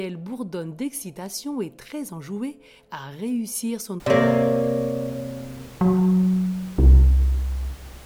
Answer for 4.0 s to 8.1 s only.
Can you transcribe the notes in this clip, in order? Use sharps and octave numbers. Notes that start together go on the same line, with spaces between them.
C3 A#3 C#5 D5
F#3
C2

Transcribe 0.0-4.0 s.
elle bourdonne d'excitation et très enjouée à réussir son